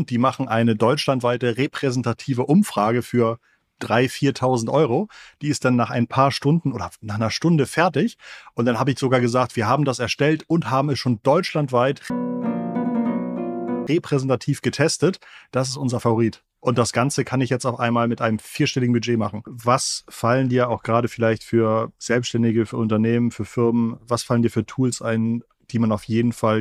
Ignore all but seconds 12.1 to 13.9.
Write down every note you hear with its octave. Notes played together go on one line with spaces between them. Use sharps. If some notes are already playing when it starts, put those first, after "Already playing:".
Already playing: D3 F#3 B3
A#2 F3 A#3 D4
B3
B3
A#3 D4
B2 F#3 B3 D#4
D4 F4
A#2 F#3 B3